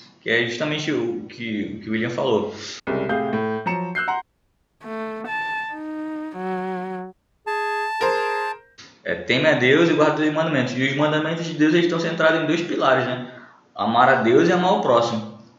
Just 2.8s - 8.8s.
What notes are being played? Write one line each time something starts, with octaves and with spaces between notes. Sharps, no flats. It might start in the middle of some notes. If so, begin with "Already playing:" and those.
C2 C#3 G3 G#3
A2 C3 A3 G#4 F5 G6
A2
F3 F#3 A#5 C#7 E7
E6 F#6 G6 C7
F#5 A#5 C6
A3
A5
D#4
F#3
G#4 A5
G#4 A#4 C5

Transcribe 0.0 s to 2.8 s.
que é justamente o que, o que o William falou.